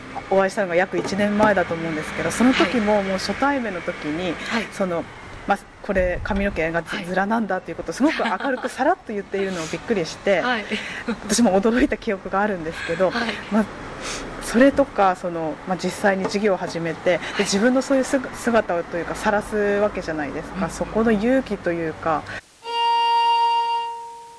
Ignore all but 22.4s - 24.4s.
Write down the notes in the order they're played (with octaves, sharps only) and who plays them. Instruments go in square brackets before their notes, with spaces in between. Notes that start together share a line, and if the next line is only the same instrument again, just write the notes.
[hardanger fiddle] A#4 A#5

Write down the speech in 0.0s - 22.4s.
お会いしたのが約1年前だと思うんですけどその時ももう初対面の時に、はい、その まあ、これ髪の毛がずらなんだということをすごく明るくさらっと言っているのをびっくりして、 はい、私も驚いた記憶があるんですけど、はい、まあ、それとかその、まあ、実際に授業を始めてで自分のそういう姿をというか晒すわけじゃないですか、そこの勇気というか